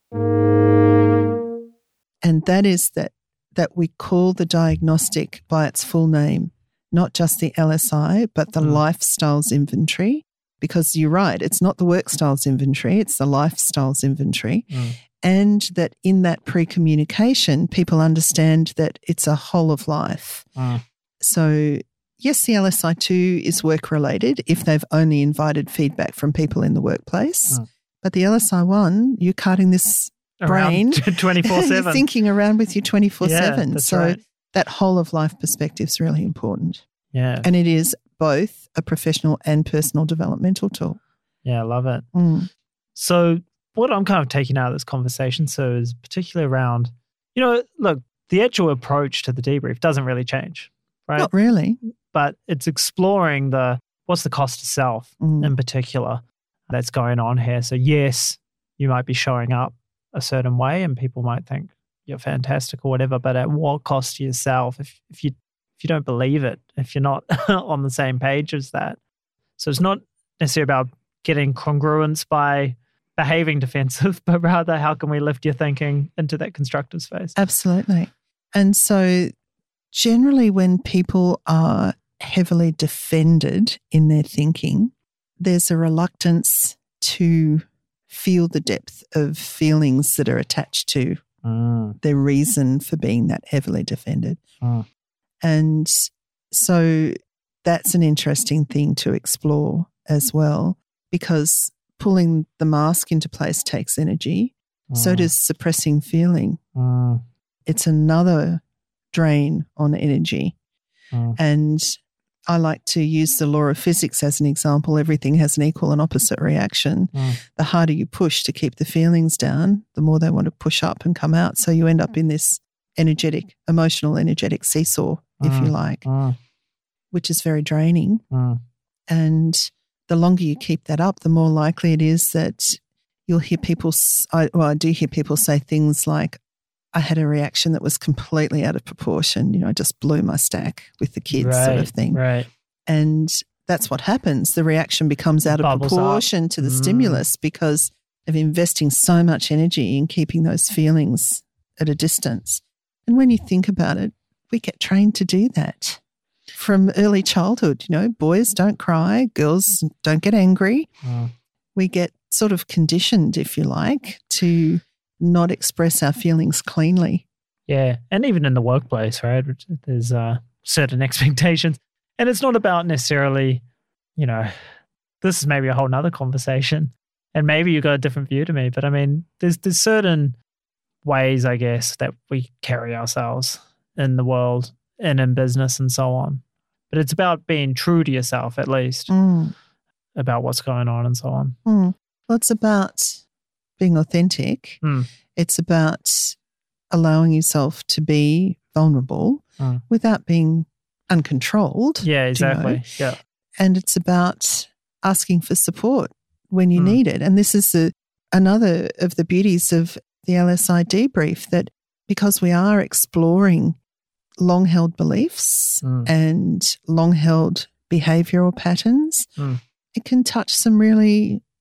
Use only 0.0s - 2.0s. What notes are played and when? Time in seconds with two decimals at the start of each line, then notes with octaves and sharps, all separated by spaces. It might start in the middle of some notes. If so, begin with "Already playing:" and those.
0.13 G#2 A#3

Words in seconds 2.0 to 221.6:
and that is that that we call the diagnostic by its full name, not just the LSI, but the Mm. lifestyles inventory. Because you're right, it's not the work styles inventory; it's the lifestyles inventory, Mm. and that in that pre-communication, people understand that it's a whole of life. Mm. So, yes, the LSI2 is work related if they've only invited feedback from people in the workplace. Mm. But the LSI1, you're carting this brain twenty four seven. thinking around with you 24 7. So, right. that whole of life perspective is really important. Yeah, And it is both a professional and personal developmental tool. yeah, I love it. Mm. So, what I'm kind of taking out of this conversation, so is particularly around, you know, look, the actual approach to the debrief doesn't really change, right? Not really. But it's exploring the what's the cost to self Mm. in particular that's going on here. So, yes, you might be showing up a certain way and people might think you're fantastic or whatever, but at what cost to yourself if, if you if you don't believe it, if you're not on the same page as that. So it's not necessarily about getting congruence by behaving defensive, but rather how can we lift your thinking into that constructive space? Absolutely. And so, generally, when people are heavily defended in their thinking, there's a reluctance to feel the depth of feelings that are attached to Mm, their reason for being that heavily defended. Mm. And so, that's an interesting thing to explore as well, because pulling the mask into place takes energy. So mm, does suppressing feeling it's another drain on energy. And I like to use the law of physics as an example. Everything has an equal and opposite reaction. Mm. The harder you push to keep the feelings down, the more they want to push up and come out. So you end up in this energetic, emotional, energetic seesaw, if you Mm. like, Mm, which is very draining. mm, And the longer you keep that up, the more likely it is that you'll hear people, s- I, well, I do hear people say things like, I had a reaction that was completely out of proportion. You know, I just blew my stack with the kids, sort of thing. Right. And that's what happens. The reaction becomes out of Bubbles up. proportion to the Mm. stimulus because of investing so much energy in keeping those feelings at a distance. And when you think about it, we get trained to do that from early childhood. You know, boys don't cry, girls don't get angry. Mm, We get sort of conditioned, if you like, to not express our feelings cleanly. Yeah, and even in the workplace, right? There's uh, certain expectations, and it's not about necessarily, you know, this is maybe a whole nother conversation, and maybe you got a different view to me, but I mean, there's there's certain ways, I guess, that we carry ourselves in the world and in business and so on. But it's about being true to yourself, at least, Mm. about what's going on and so on. Mm. Well, it's about being authentic. Mm. It's about allowing yourself to be vulnerable Mm. without being uncontrolled. Yeah, you know? exactly. Yeah. And it's about asking for support when you Mm. need it. And this is the, another of the beauties of the LSI debrief that because we are exploring long held beliefs Mm. and long held behavioral patterns, Mm. it can touch some really